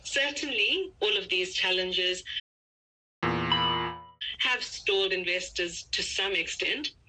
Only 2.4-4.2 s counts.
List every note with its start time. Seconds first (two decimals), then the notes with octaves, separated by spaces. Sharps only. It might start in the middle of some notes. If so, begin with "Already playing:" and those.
3.23 E2 A#2
3.52 B5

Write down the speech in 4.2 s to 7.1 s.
have stalled investors to some extent,